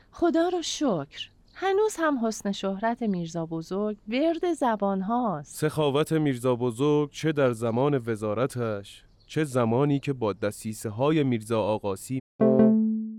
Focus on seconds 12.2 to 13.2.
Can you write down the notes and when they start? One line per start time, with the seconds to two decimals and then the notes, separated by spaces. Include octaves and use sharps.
12.41 C3 A3
12.59 A3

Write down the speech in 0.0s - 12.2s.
خدا رو شکر. هنوز هم حسن شهرت میرزا بزرگ ورد زبان هاست. سخاوت میرزا بزرگ چه در زمان وزارتش چه زمانی که با دسیسه های میرزا آقاسی